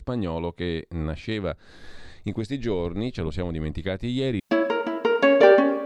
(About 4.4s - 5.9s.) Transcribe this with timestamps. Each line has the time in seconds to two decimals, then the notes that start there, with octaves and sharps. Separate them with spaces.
4.51 E4 C#5
4.70 A#4
4.87 E4
5.05 A#4
5.22 C#4 C#5
5.40 G4 A#4 D5
5.58 C#4